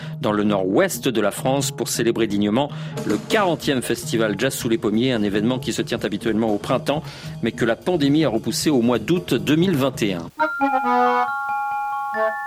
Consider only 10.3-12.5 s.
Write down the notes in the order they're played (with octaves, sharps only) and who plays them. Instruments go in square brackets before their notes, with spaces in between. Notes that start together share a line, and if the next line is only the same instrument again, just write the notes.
[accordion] D#4 [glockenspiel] F6
[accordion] C#4 [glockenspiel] G#5
[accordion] C4
[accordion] B3 [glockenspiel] G#5
[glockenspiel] C#6
F6
G#5
G#5
C#6
[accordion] A3 [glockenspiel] A6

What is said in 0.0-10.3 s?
dans le nord-ouest de la France, pour célébrer dignement le 40e festival Jazz sous les pommiers, un événement qui se tient habituellement au printemps, mais que la pandémie a repoussé au mois d'août 2021.